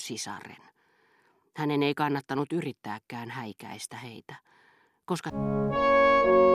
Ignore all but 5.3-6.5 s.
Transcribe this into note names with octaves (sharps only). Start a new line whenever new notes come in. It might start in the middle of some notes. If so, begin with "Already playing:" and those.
Already playing: C#3 G#3 C#4
A#3 C#4 E4 A#4 C#5
F#3 A#3 C#4 F#4 C#5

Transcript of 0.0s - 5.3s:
sisaren. Hänen ei kannattanut yrittääkään häikäistä heitä koska